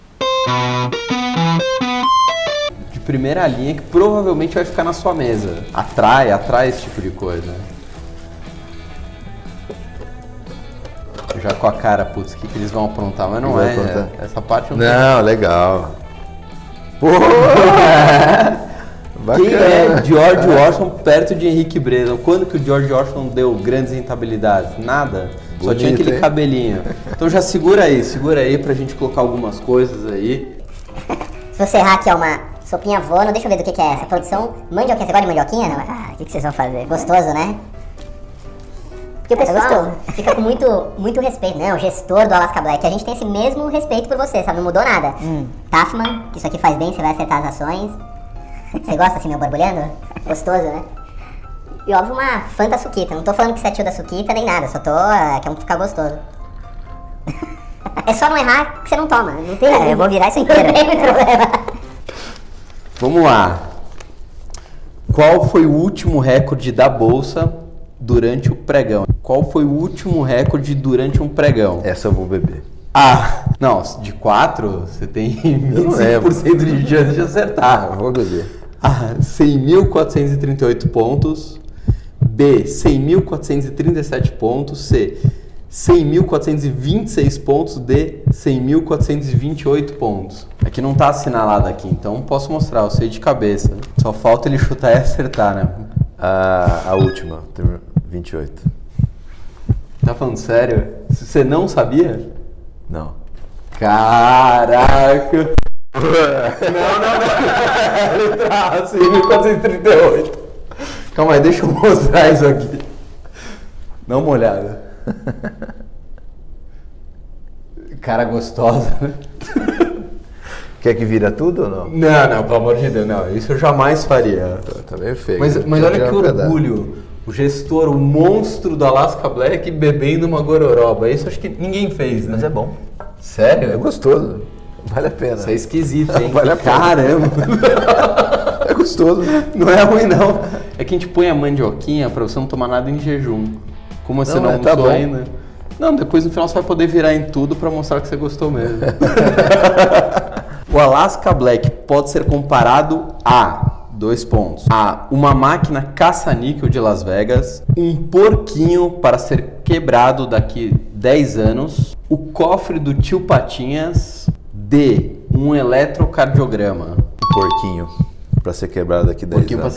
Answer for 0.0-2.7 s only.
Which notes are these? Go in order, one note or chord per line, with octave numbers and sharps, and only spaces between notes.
C5
B2
A#4
B3
E3
C5
B3
C6
E5
D5